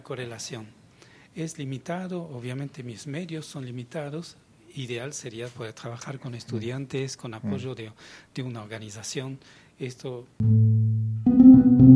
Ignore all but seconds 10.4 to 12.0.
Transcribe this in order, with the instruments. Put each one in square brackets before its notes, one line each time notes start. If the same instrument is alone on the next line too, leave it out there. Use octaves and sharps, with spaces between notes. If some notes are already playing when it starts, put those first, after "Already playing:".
Already playing: [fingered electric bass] A2 A3
B3
C4
B2 B3
C3 C4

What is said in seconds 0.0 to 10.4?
correlación. Es limitado, obviamente mis medios son limitados. Ideal sería poder trabajar con estudiantes, con apoyo de, de una organización. Esto